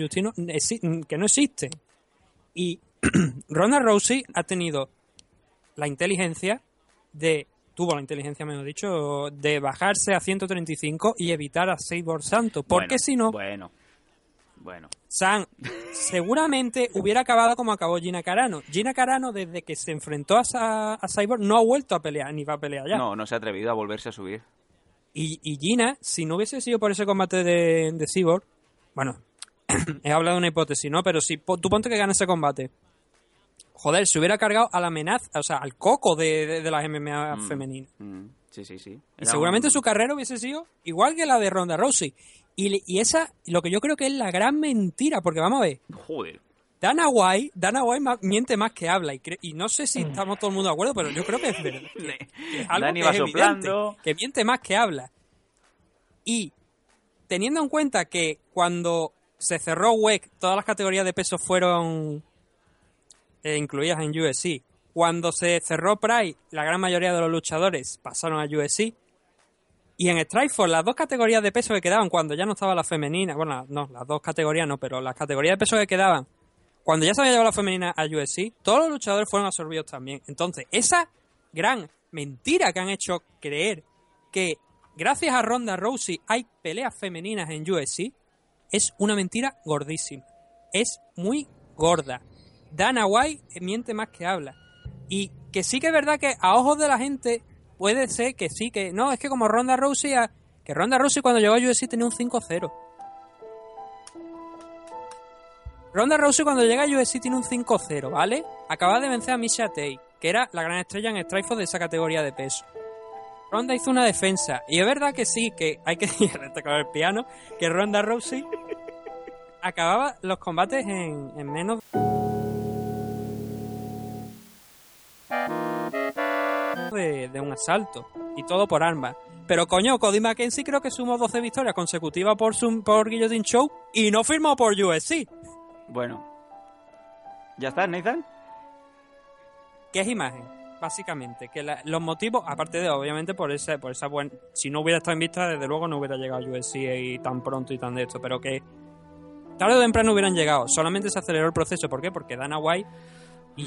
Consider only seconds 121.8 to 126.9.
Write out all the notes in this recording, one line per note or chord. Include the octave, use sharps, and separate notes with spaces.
D1 C#3 C#4 F#5
B3 D5 D#5 F5 G5 G#5
E3 A#3 D#4 F4
C#4 G#4 D#5 E5
D4 B4 C#5 D5 E5 F5
F3 B3 G6